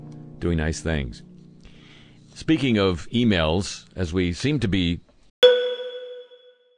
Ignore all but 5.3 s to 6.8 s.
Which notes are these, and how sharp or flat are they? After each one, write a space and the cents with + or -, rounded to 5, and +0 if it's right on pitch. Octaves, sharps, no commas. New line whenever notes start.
B4 +0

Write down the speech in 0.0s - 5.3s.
doing nice things. Speaking of emails, as we seem to be